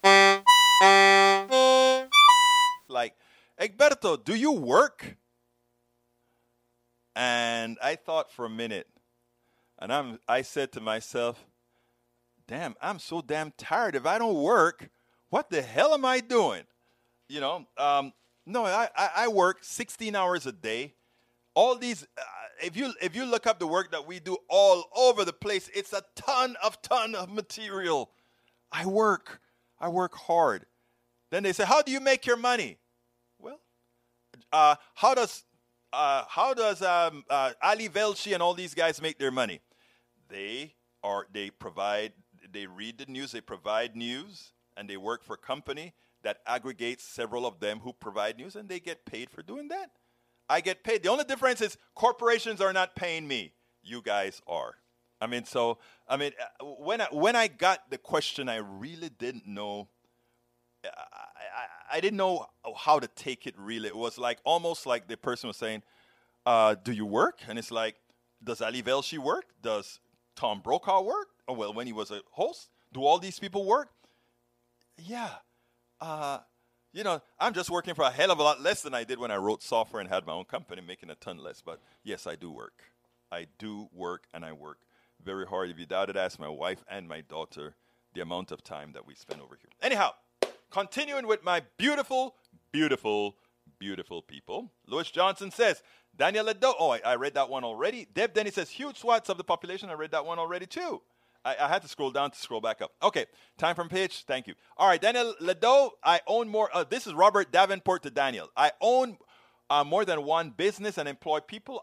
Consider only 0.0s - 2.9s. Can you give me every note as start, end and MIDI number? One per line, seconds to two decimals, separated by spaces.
0.04 0.31 55
0.48 0.76 83
0.81 1.40 55
1.51 1.97 60
2.13 2.24 86
2.28 2.67 83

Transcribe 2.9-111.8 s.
like, Egberto, do you work? And I thought for a minute, and I'm, I said to myself, damn, I'm so damn tired. If I don't work, what the hell am I doing? You know, um, no, I, I work 16 hours a day. All these, uh, if you if you look up the work that we do all over the place, it's a ton of ton of material. I work. I work hard. Then they say, How do you make your money? Well, uh, how does uh, how does um, uh, Ali Velshi and all these guys make their money? They are they provide they read the news, they provide news, and they work for a company that aggregates several of them who provide news, and they get paid for doing that. I get paid. The only difference is corporations are not paying me. You guys are. I mean, so I mean, uh, when I, when I got the question, I really didn't know. I, I, I didn't know how to take it. Really, it was like almost like the person was saying, uh, "Do you work?" And it's like, "Does Ali Velshi work? Does Tom Brokaw work? Oh well, when he was a host, do all these people work?" Yeah, uh, you know, I'm just working for a hell of a lot less than I did when I wrote software and had my own company, making a ton less. But yes, I do work. I do work, and I work very hard. If you doubt it, ask my wife and my daughter the amount of time that we spend over here. Anyhow, continuing with my beautiful, beautiful, beautiful people. Lewis Johnson says, Daniel Ledo. Oh, I, I, read that one already. Deb Denny says, huge swaths of the population. I read that one already too. I, I, had to scroll down to scroll back up. Okay, time from page. Thank you. All right, Daniel Ledo. I own more. Uh, this is Robert Davenport to Daniel. I own uh, more than one business and employ people.